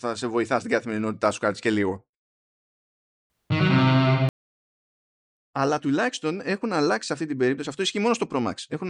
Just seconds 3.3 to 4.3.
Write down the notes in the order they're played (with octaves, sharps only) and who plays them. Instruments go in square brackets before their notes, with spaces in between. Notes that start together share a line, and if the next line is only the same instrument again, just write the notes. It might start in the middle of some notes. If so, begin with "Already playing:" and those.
[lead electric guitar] D#3
F#3
C3